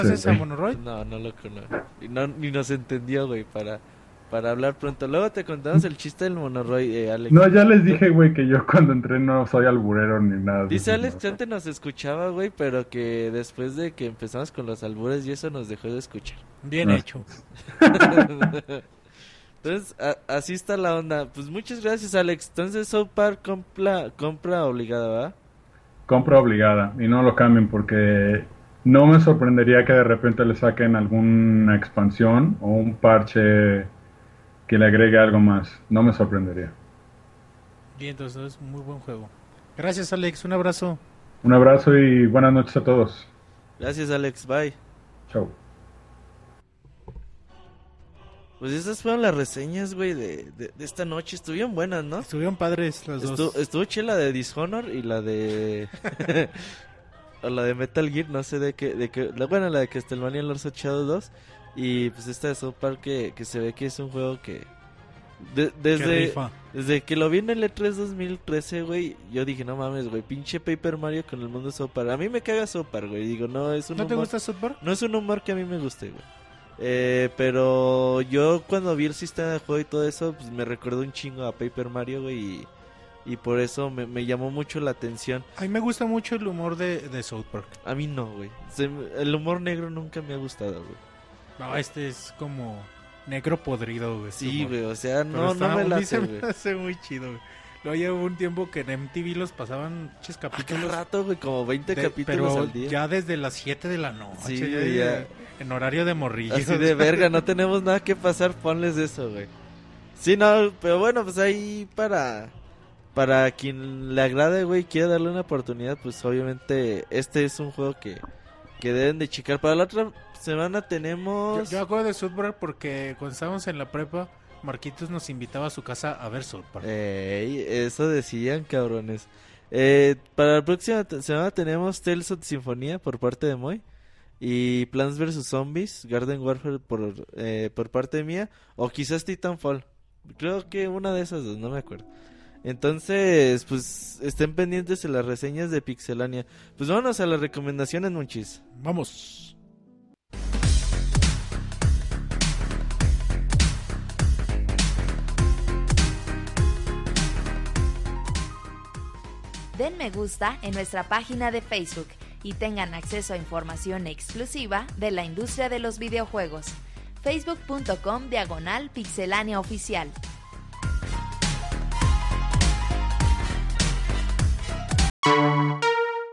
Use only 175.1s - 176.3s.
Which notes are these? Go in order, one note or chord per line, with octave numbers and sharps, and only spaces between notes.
D3 B5 C#6
A#4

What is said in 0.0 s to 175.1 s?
conoces a. Monoroy? No, no lo conozco. Y no, ni nos entendió, güey, para, para hablar pronto. Luego te contamos el chiste del Monoroy, eh, Alex. No, ya les dije, güey, que yo cuando entré no soy alburero ni nada. Dice Alex que antes nos escuchaba, güey, pero que después de que empezamos con los albures y eso nos dejó de escuchar. Bien No. hecho. Entonces, a- así está la onda. Pues muchas gracias, Alex. Entonces, South Park compra, compra obligada, ¿verdad? Compra obligada y no lo cambien porque no me sorprendería que de repente le saquen alguna expansión o un parche que le agregue algo más. No me sorprendería. Bien, entonces es muy buen juego. Gracias, Alex. Un abrazo. Un abrazo y buenas noches a todos. Gracias, Alex. Bye. Chao. Pues esas fueron las reseñas, güey, de, de, de esta noche. Estuvieron buenas, ¿no? Estuvieron padres las Estuvo, dos. estuvo chila la de Dishonor y la de... o la de Metal Gear, no sé de qué... De qué la, bueno, la de Castlevania Lords of Shadow 2. Y pues esta de South Park que, que se ve que es un juego que... de- desde, desde que lo vi en el E E3 2013, güey, yo dije, no mames, güey, pinche Paper Mario con el mundo de South Park. A mí me caga South Park, güey. Digo, no, es un ¿No te humor- gusta South Park? no es un humor que a mí me guste, güey. Eh, pero yo cuando vi el sistema de juego y todo eso, pues me recordó un chingo a Paper Mario, güey. Y, y por eso me, me llamó mucho la atención. A mí me gusta mucho el humor de, de South Park. A mí no, güey. Se el humor negro nunca me ha gustado, güey. No, este es como negro podrido, güey. Sí, güey, o sea, no, está- no me a mí late, se güey. me hace muy chido, güey. Luego llevo un tiempo que en MTV los pasaban muchos A cada capítulos. rato, güey, como 20 de- capítulos pero al día. ya desde las 7 de la noche. Sí, ya- ya. En horario de morrillo. Así de verga, no tenemos nada que pasar, ponles eso, güey. Sí, no, pero bueno, pues ahí para para quien le agrade, güey, quiere darle una oportunidad, pues obviamente este es un juego que, que deben de checar. Para la otra semana Yo, tenemos... yo acuerdo de South porque cuando estábamos en la prepa, Marquitos nos invitaba a su casa a ver South. Ey, eso decían, cabrones. Eh, para la próxima semana tenemos Tales of Sinfonía por parte de Moy. Y Plants vs. Zombies, Garden Warfare por, eh, por parte mía. O quizás Titanfall. Creo que una de esas dos, no me acuerdo. Entonces, pues estén pendientes de las reseñas de Pixelania. Pues vámonos a las recomendaciones, monchis. Vamos. Den me gusta en nuestra página de Facebook y tengan acceso a información exclusiva de la industria de los videojuegos. facebook.com diagonal pixelánea oficial.